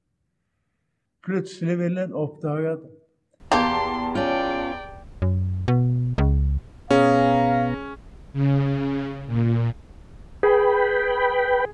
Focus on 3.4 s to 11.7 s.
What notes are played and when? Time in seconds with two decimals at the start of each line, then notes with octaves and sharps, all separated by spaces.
3.52 E2 A#3 G4 A5 C6
4.15 C#4 F4 D5 G5
5.22 F#2
5.68 B2
6.18 C#2
6.91 B2 B3 C#4 G#4 F5 A#5
8.33 C#3
9.27 A#2
10.43 G#4 B4 G5 B5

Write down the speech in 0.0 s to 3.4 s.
Plutselig vil en oppdage at